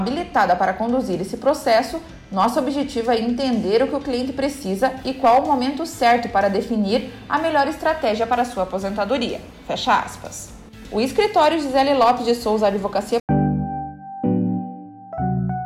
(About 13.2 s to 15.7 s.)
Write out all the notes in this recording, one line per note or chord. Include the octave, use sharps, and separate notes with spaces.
D2 D3 G3 B3 D4 G5
A2 F#3 B3 D4
E5
D2 C3 F#3 F#5
F#5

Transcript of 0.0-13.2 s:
habilitada para conduzir esse processo, nosso objetivo é entender o que o cliente precisa e qual o momento certo para definir a melhor estratégia para sua aposentadoria. Fecha aspas. O escritório Gisele Lopes de Souza Advocacia